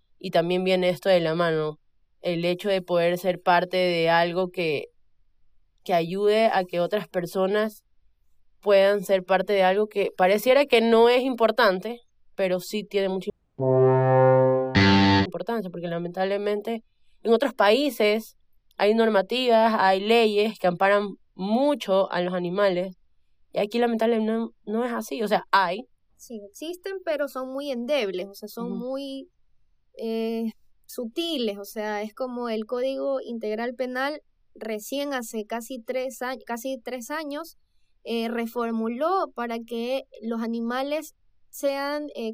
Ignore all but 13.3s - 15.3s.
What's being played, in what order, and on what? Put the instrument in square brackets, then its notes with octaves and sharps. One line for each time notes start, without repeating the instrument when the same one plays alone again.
[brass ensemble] C3
[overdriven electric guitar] G2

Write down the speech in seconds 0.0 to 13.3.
Y también viene esto de la mano, el hecho de poder ser parte de algo que, que ayude a que otras personas puedan ser parte de algo que pareciera que no es importante, pero sí tiene mucha